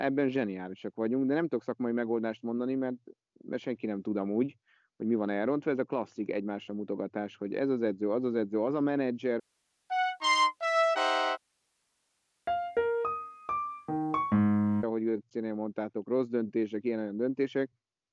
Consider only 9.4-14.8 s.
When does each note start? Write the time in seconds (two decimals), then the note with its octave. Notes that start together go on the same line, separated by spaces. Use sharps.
9.91 F#5
10.22 D#4 A#5 C6
10.62 E5
10.96 D#4 G4 C5 E5 F#5
12.47 F5
12.77 A#4
13.05 D#6
13.49 D6
13.88 D#3
14.14 C#6
14.32 G#2